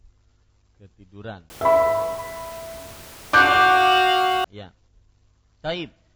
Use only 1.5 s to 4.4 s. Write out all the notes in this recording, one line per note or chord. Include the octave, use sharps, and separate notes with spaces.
E5 B5
F#4 F5 D6 F#6 G6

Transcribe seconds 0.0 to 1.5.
Ketiduran,